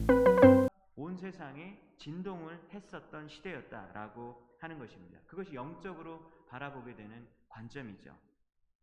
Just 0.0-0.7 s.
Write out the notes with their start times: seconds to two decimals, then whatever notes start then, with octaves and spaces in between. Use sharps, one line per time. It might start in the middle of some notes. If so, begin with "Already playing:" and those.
Already playing: A1
0.09 C4 B4
0.26 F#3 B4
0.38 B4
0.42 G2 C4 C5